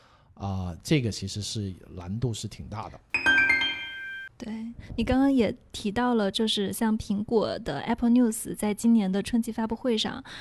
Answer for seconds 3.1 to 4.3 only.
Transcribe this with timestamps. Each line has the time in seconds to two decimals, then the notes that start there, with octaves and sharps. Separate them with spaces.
3.14 D#7
3.26 G6
3.38 D7
3.49 C7
3.61 G7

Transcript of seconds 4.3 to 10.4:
对 你刚刚也提到了，就是像苹果的 Apple News 在今年的春季发布会上，